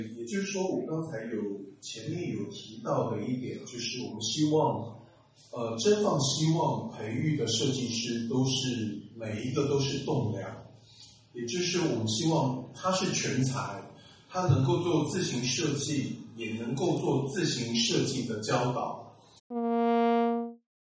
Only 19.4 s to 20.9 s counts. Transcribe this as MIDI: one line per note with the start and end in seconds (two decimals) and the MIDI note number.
19.52 20.51 58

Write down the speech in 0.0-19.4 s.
也就是说，我刚才有前面有提到的一点，就是我们希望，呃，真放希望培育的设计师都是每一个都是栋梁，也就是我们希望他是全才，他能够做自行设计，也能够做自行设计的教导。